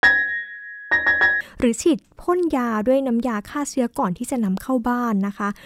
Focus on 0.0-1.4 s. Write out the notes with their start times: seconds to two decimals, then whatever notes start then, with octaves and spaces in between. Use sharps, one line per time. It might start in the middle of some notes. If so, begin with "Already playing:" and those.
0.03 G#6 A#6
0.91 G#6 A#6
1.07 G#6 A#6
1.21 G#6 A#6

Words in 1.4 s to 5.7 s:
หรือฉีดพ่นยาด้วยน้ำยาฆ่าเชื้อก่อนที่จะนำเข้าบ้านนะคะ